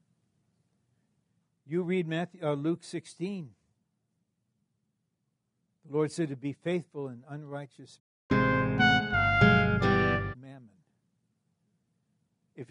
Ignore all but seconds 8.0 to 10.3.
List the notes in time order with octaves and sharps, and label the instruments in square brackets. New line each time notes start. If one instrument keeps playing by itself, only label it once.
[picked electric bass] A1 C3 C4 [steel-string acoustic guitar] G#3 [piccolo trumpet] C5
[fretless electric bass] A3 [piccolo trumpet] F#5
[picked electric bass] G1 [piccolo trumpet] F5
[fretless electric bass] B2 F3 F#3 [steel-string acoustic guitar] G#3
[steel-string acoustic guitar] E3 G3 B3 [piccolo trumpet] D5